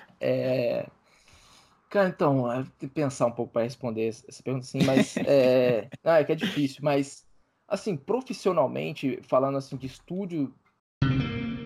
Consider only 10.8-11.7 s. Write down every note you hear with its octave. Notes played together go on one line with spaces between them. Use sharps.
C3
C4
A#3